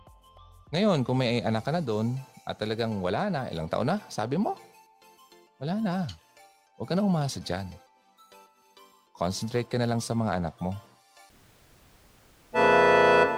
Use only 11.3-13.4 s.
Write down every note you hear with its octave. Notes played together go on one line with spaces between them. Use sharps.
F2 C#3 A#3 B4 E5 A5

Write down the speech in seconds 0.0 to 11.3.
Ngayon, kung may anak ka na doon at talagang wala na, ilang taon na, sabi mo, wala na. Huwag ka na umasa dyan. Concentrate ka na lang sa mga anak mo.